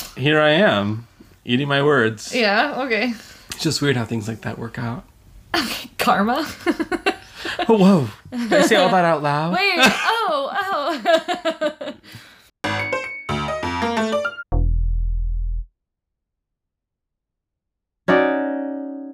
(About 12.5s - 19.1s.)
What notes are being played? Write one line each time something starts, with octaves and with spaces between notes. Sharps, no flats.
G#1
C#7
C5
C#7
D2
D#5
F2
A#3
A3
D5
F6
E1
C#4 D#4 F#4 D5